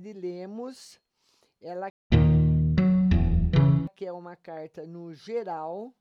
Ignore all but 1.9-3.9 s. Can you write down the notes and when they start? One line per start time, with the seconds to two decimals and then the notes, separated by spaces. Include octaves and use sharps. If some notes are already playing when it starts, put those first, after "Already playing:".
2.12 D#2 A#2 D#3
2.78 F#3
3.11 D1 E2
3.53 C#3 E3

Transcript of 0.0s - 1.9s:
de Lemos, ela